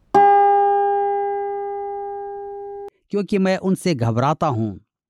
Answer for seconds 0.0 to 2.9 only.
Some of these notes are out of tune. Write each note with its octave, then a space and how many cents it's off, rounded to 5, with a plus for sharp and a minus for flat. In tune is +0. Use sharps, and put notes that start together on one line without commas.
G4 +45